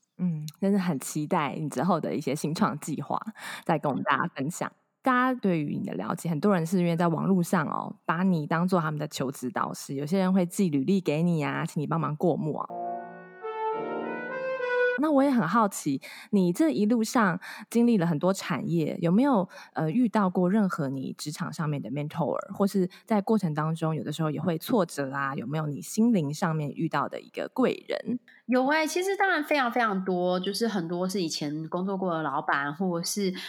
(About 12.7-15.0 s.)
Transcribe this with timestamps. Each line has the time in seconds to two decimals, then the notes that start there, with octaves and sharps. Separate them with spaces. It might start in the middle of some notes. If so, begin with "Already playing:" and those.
Already playing: A#2 F3
12.84 F#4
13.42 A4
13.70 D#2 D3 F3 A#4
14.01 B4
14.29 C5
14.59 B4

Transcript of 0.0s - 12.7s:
嗯，真的很期待你之后的一些新创计划，再跟我们大家分享。大家对于你的了解，很多人是因为在网络上哦，把你当做他们的求职导师。有些人会寄履历给你啊，请你帮忙过目啊。